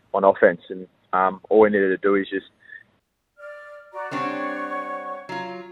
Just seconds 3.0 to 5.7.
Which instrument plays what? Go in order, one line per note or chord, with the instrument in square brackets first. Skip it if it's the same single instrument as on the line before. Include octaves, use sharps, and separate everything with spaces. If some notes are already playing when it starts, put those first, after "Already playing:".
[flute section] D5 F6
F#4 D5 A#5
[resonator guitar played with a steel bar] G3 C4 D4 [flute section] C#5 F#5 C#6
[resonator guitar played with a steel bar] F#3 F4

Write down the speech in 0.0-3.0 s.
on offense. And um, all we needed to do is just,